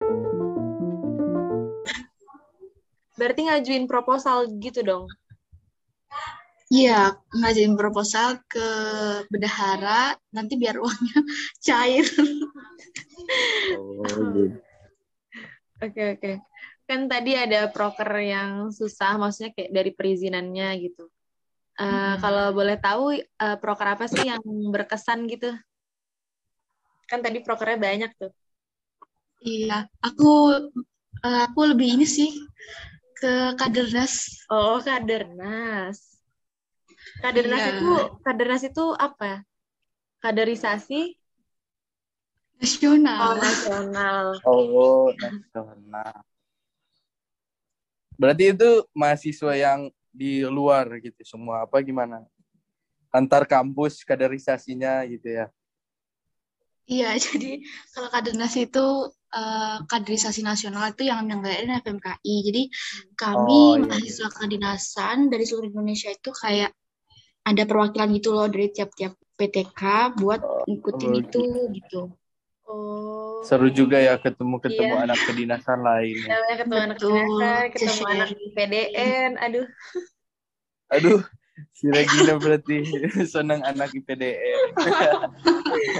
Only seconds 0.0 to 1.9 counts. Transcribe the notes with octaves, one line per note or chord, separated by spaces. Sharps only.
A4
A2 A#4
A4
F3
F4
A#2 E4
F3
A#2 D4
D4
F3
F4
A#2 A4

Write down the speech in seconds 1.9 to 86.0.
Berarti ngajuin proposal gitu dong? Iya, ngajuin proposal ke bendahara, nanti biar uangnya cair. oh, gitu. Oke, oke. Kan tadi ada proker yang susah, maksudnya kayak dari perizinannya gitu. Uh, hmm. Kalau boleh tahu, uh, proker apa sih yang berkesan gitu? Kan tadi prokernya banyak tuh. Iya, aku uh, aku lebih ini sih ke kadernas. Oh, kadernas. Kadernas iya. itu kadernas itu apa? Kaderisasi nasional. Oh, nasional. Oh, nasional. Berarti itu mahasiswa yang di luar gitu semua apa gimana? Antar kampus kaderisasinya gitu ya. Iya, jadi kalau kadernas itu uh, kaderisasi nasional itu yang menyelenggarain FMKI. Jadi kami oh, iya. mahasiswa kedinasan dari seluruh Indonesia itu kayak ada perwakilan gitu loh dari tiap-tiap PTK buat oh, ngikutin oh, itu gitu. Oh. Seru juga ya ketemu-ketemu iya. anak kedinasan lain. Ya, ketemu anak kedinasan, ketemu anak PDN, aduh. Aduh, Si Regina berarti senang anak IPDN.